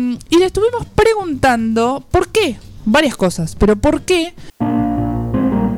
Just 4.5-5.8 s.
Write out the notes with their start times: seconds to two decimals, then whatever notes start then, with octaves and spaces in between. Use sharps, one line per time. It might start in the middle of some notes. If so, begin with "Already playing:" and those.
4.60 A#2 A#3 D4
4.79 A#1
4.98 A#2
5.15 A#1
5.33 A#1 G#3 C4
5.51 A#2 G3 A#3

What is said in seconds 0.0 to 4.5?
y le estuvimos preguntando por qué, varias cosas, pero por qué